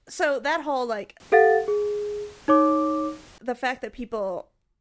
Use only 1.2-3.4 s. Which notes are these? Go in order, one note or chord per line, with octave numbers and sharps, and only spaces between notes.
G4 A4 F5 F#5 A6
G#4
D#4 C#5 D6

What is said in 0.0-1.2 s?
so that whole like